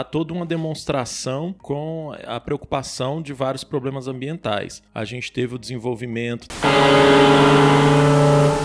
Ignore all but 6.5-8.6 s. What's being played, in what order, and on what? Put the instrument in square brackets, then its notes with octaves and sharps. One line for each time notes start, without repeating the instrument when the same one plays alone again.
[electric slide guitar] D3 C#4 G#4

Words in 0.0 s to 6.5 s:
toda uma demonstração com a preocupação de vários problemas ambientais. A gente teve o desenvolvimento